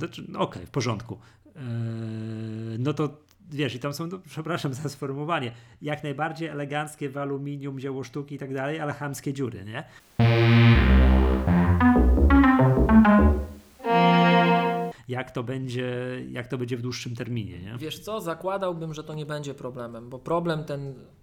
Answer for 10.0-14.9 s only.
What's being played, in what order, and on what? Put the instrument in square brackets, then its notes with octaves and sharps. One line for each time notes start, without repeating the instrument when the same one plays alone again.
[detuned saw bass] A#2
C2
F2
[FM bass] B3
B1
C#2
C#4
C4
C3
B1
A3
G#3
D2
[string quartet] F3 A#3 C4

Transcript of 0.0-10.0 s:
Znaczy, Okej, okay, w porządku. Eee, no to wiesz, i tam są, no, przepraszam za sformułowanie, jak najbardziej eleganckie w aluminium, dzieło sztuki i tak dalej, ale chamskie dziury, nie?